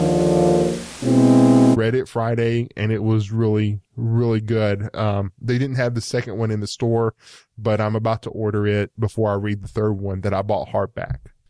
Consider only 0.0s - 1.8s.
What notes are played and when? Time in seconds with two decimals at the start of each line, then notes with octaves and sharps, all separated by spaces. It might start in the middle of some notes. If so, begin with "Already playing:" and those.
Already playing: D#2 D3 F3
1.03 B2 G#3 C4 E4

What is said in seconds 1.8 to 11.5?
read it Friday and it was really, really good. Um, they didn't have the second one in the store, but I'm about to order it before I read the third one that I bought hardback